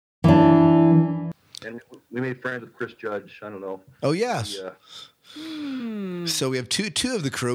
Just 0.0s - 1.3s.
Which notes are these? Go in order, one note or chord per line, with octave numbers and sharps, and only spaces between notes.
E3 D4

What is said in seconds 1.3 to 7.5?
And we made friends with Chris Judge. I don't know. Oh yes. He, uh, So we have two two of the crew.